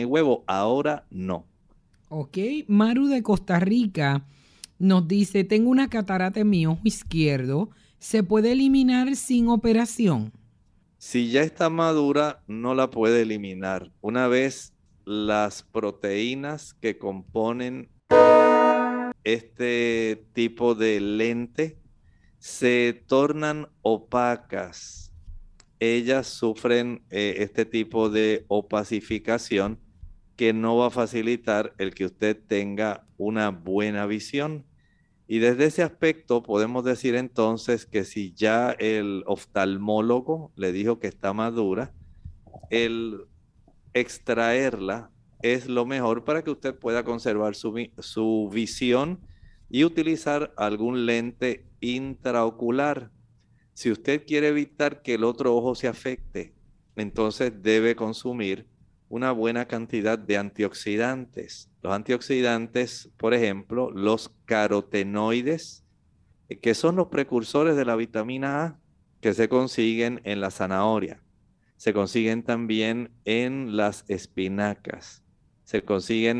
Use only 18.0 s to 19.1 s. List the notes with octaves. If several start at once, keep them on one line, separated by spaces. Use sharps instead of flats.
B3 D#4 A4 B4 D#5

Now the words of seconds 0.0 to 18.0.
y huevo. Ahora no. Ok, Maru de Costa Rica nos dice, tengo una catarata en mi ojo izquierdo, ¿se puede eliminar sin operación? Si ya está madura, no la puede eliminar. Una vez las proteínas que componen